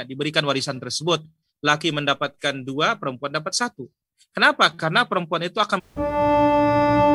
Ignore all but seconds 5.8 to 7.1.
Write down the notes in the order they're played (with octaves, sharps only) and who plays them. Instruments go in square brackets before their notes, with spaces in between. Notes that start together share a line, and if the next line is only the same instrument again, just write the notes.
[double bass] D4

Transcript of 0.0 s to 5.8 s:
diberikan warisan tersebut. Laki mendapatkan dua, perempuan dapat satu. Kenapa? Karena perempuan itu akan